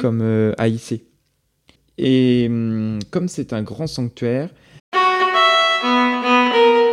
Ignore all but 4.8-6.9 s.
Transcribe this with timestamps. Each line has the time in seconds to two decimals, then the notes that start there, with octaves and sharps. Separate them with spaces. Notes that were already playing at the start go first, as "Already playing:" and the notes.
4.93 F#4
5.34 E5
5.83 B3
6.23 B3
6.52 A#4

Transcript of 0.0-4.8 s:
comme à. Et hum, comme c'est un grand sanctuaire,